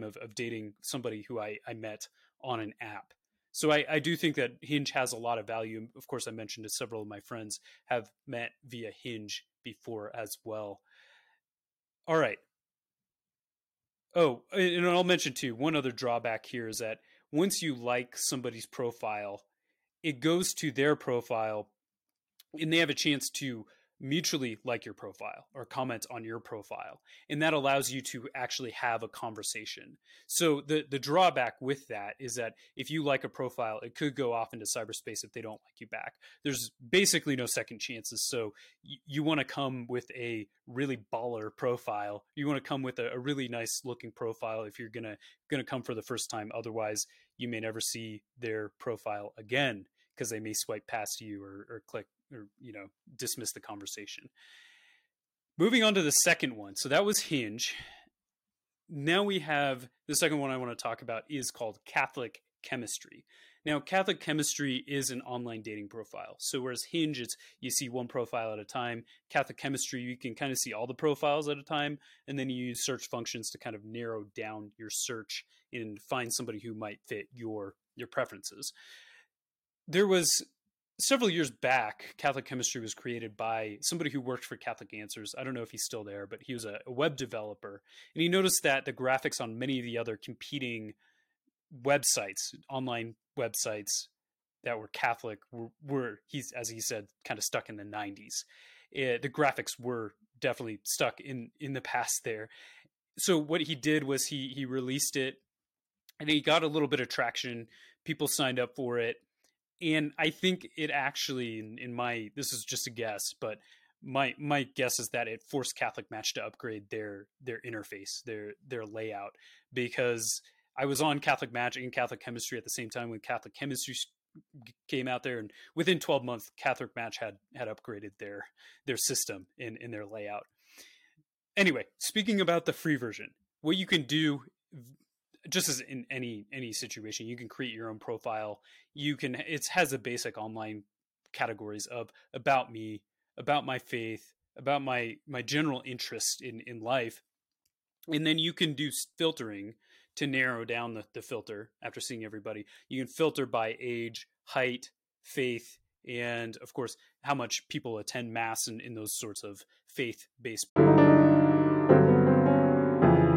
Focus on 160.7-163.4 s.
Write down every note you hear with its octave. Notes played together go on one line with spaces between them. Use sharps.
G2 D3 F#3 E4
D#4
D4
D#4
G2 D3 F#3 C4
B3
C4
C#4
F2 C#3 E3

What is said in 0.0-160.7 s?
of, of dating somebody who I, I met on an app so I, I, do think that Hinge has a lot of value. Of course, I mentioned that several of my friends have met via Hinge before as well. All right. Oh, and I'll mention too, one other drawback here is that once you like somebody's profile, it goes to their profile and they have a chance to mutually like your profile or comment on your profile. And that allows you to actually have a conversation. So the the drawback with that is that if you like a profile it could go off into cyberspace if they don't like you back. There's basically no second chances. So you, you want to come with a really baller profile. You want to come with a, a really nice looking profile if you're gonna gonna come for the first time. Otherwise you may never see their profile again because they may swipe past you or, or click or you know dismiss the conversation. Moving on to the second one. So that was Hinge. Now we have the second one I want to talk about is called Catholic Chemistry. Now, Catholic Chemistry is an online dating profile. So whereas Hinge, it's you see one profile at a time. Catholic Chemistry, you can kind of see all the profiles at a time, and then you use search functions to kind of narrow down your search and find somebody who might fit your your preferences. There was several years back, Catholic Chemistry was created by somebody who worked for Catholic Answers. I don't know if he's still there, but he was a, web developer. And he noticed that the graphics on many of the other competing websites, online websites that were Catholic, were, were he's as he said, kind of stuck in the 90s. It, eh, the graphics were definitely stuck in in the past there. So what he did was he he released it and he got a little bit of traction. People signed up for it and I think it actually, in, in, my this is just a guess, but my my guess is that it forced Catholic Match to upgrade their their interface, their their layout, because I was on Catholic Match and Catholic Chemistry at the same time when Catholic Chemistry came out there, and within 12 months, Catholic Match had had upgraded their their system in in their layout. Anyway, speaking about the free version, what you can do just as in any any situation you can create your own profile. You can it has a basic online categories of about me about my faith about my my general interest in in life. And then you can do filtering to narrow down the, the filter after seeing everybody. You can filter by age height faith and of course how much people attend mass and in those sorts of faith based